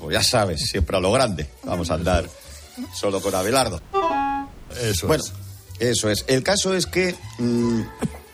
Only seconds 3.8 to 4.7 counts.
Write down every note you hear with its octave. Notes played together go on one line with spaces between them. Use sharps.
G4
E4
C#4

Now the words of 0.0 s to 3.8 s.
Pues ya sabes, siempre a lo grande. Vamos a andar solo con Abelardo.